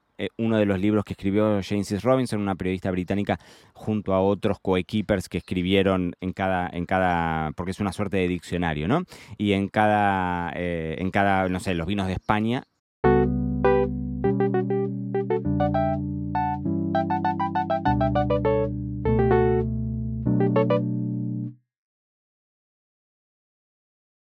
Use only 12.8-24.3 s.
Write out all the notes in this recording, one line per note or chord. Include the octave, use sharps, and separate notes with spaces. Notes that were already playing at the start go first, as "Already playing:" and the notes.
C#2 C#3 G3 B3 F#4 A4
G4 B4
B2 G3 C#4 G4
G4
F#4
G4
G4
F#4 A4
E2 C#3 G3 D4
D5 F#5
E5 G5
F#5 A5
G2 E3 G3 C#4 E4
E5 G5
F#5 A5
F#5 A5
G5 B5
F#5 A5
E5 G5
C#2 B2 G3 D4 F#5 A5
E5 G5
D5 F#5
B4 D5
A4 C#5
C#2 B2 A3 A4
G4
F#4 A4
B2 F#3 A3 D4
G4
A4 C#5
B4 D5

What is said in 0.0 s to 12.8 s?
eh, uno de los libros que escribió James Robinson, una periodista británica, junto a otros coequippers que escribieron en cada, en cada, porque es una suerte de diccionario, ¿no? Y en cada, eh, en cada, no sé, los vinos de España